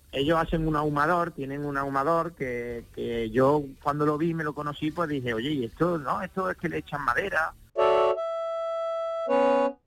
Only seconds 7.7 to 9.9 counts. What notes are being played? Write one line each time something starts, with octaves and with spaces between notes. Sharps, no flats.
F#4 A4 C#5 D5 E5
E5
B3 C#4 B4 C#5